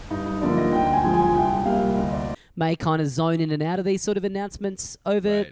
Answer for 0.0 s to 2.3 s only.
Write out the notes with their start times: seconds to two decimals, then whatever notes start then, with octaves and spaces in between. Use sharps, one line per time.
0.10 G2 D#4
0.26 D#4
0.41 D3 F3 A#3 D5
0.57 D#5
0.72 D2 G5
0.93 G#5
1.04 D3 F3 G#3
1.14 G#5
1.34 C2 G5
1.65 C3 G3 A#3 F5
1.96 D2 D#5
2.12 D5